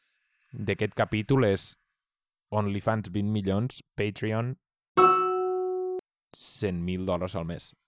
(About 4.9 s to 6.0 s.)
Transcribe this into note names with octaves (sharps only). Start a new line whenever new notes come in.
F#4 E6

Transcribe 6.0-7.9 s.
100.000 dòlars al mes.